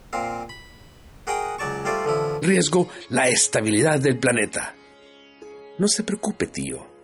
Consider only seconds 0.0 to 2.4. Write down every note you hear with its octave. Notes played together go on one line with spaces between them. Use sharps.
A#2 C4 F5
B5
F#4 G#4 A#4 D#5 F#5 G5
C#2 F#3 D5 A5 C#6
G3 A3 F4 C5 D5
A1 D3 F3 E4